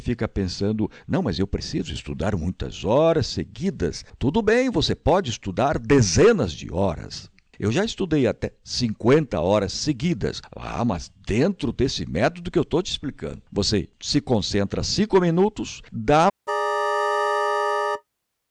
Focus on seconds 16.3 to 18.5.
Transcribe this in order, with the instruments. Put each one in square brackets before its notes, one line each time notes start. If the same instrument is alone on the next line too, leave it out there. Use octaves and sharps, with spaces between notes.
[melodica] G#4 D5 A#5